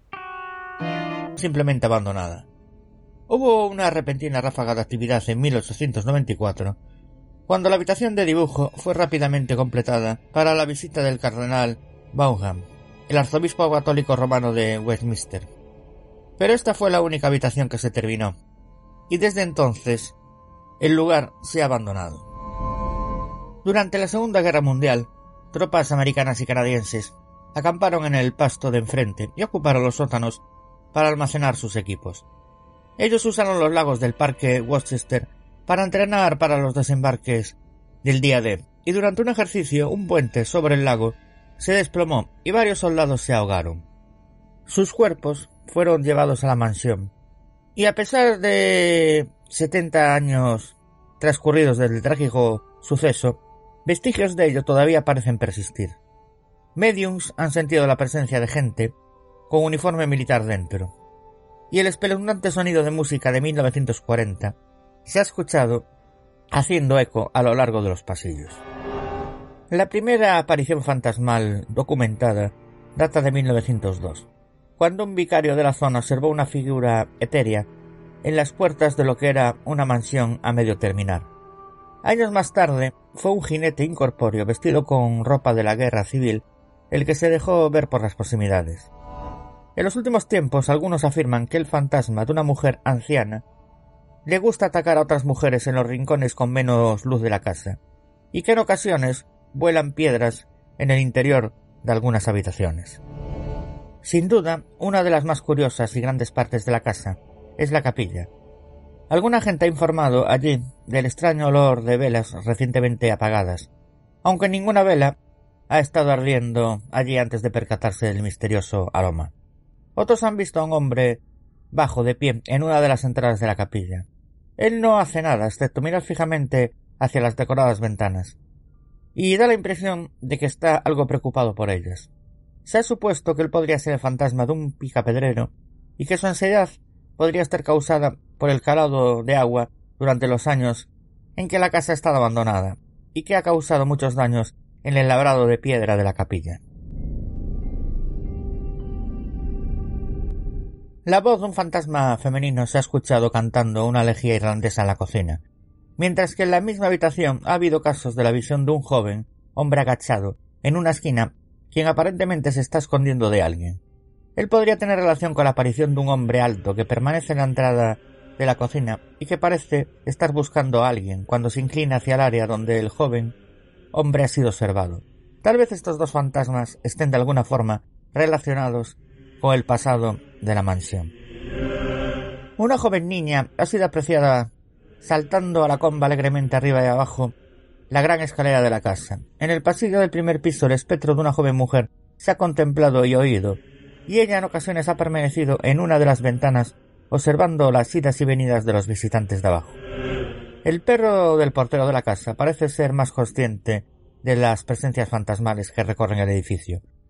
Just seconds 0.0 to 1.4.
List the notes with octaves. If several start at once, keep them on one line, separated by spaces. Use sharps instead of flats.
F#4 G4
E3 D4 F4 D#5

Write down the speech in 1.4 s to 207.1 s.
simplemente abandonada. Hubo una repentina ráfaga de actividad en 1894, cuando la habitación de dibujo fue rápidamente completada para la visita del cardenal Vaughan, el arzobispo católico romano de Westminster. Pero esta fue la única habitación que se terminó, y desde entonces el lugar se ha abandonado. Durante la Segunda Guerra Mundial, tropas americanas y canadienses acamparon en el pasto de enfrente y ocuparon los sótanos para almacenar sus equipos. Ellos usaron los lagos del parque Worcester para entrenar para los desembarques del día D, y durante un ejercicio un puente sobre el lago se desplomó y varios soldados se ahogaron. Sus cuerpos fueron llevados a la mansión, y a pesar de 70 años transcurridos desde el trágico suceso, vestigios de ello todavía parecen persistir. Mediums han sentido la presencia de gente con uniforme militar dentro, y el espeluznante sonido de música de 1940 se ha escuchado haciendo eco a lo largo de los pasillos. La primera aparición fantasmal documentada data de 1902, cuando un vicario de la zona observó una figura etérea en las puertas de lo que era una mansión a medio terminar. Años más tarde, fue un jinete incorpóreo vestido con ropa de la guerra civil el que se dejó ver por las proximidades. En los últimos tiempos algunos afirman que el fantasma de una mujer anciana le gusta atacar a otras mujeres en los rincones con menos luz de la casa, y que en ocasiones vuelan piedras en el interior de algunas habitaciones. Sin duda, una de las más curiosas y grandes partes de la casa es la capilla. Alguna gente ha informado allí del extraño olor de velas recientemente apagadas, aunque ninguna vela ha estado ardiendo allí antes de percatarse del misterioso aroma. Otros han visto a un hombre bajo de pie en una de las entradas de la capilla. Él no hace nada, excepto mirar fijamente hacia las decoradas ventanas, y da la impresión de que está algo preocupado por ellas. Se ha supuesto que él podría ser el fantasma de un picapedrero y que su ansiedad podría estar causada por el calado de agua durante los años en que la casa ha estado abandonada y que ha causado muchos daños en el labrado de piedra de la capilla. La voz de un fantasma femenino se ha escuchado cantando una elegía irlandesa en la cocina, mientras que en la misma habitación ha habido casos de la visión de un joven, hombre agachado, en una esquina, quien aparentemente se está escondiendo de alguien. Él podría tener relación con la aparición de un hombre alto que permanece en la entrada de la cocina y que parece estar buscando a alguien cuando se inclina hacia el área donde el joven hombre ha sido observado. Tal vez estos dos fantasmas estén de alguna forma relacionados con el pasado de la mansión. Una joven niña ha sido apreciada saltando a la comba alegremente arriba y abajo la gran escalera de la casa. En el pasillo del primer piso el espectro de una joven mujer se ha contemplado y oído, y ella en ocasiones ha permanecido en una de las ventanas observando las idas y venidas de los visitantes de abajo. El perro del portero de la casa parece ser más consciente de las presencias fantasmales que recorren el edificio.